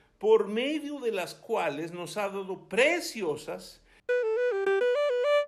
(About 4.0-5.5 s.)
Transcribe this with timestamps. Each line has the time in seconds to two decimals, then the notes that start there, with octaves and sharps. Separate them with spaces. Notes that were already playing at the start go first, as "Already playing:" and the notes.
4.09 B4
4.23 A4
4.37 B4
4.52 G4
4.66 G4
4.81 B4
4.95 D5
5.10 B4
5.24 D5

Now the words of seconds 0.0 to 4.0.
por medio de las cuales nos ha dado preciosas